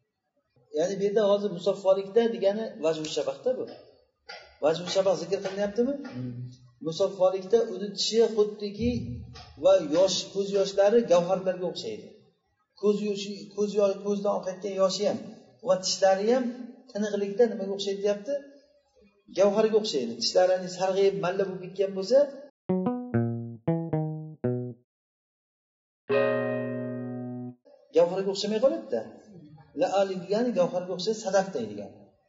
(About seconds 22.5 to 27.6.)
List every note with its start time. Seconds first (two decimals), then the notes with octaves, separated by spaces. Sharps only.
22.69 F#3
22.86 B3
23.14 A#2
23.68 E3
23.93 D#3
24.44 B2
26.10 B2 G#4 C5 C#5 D#5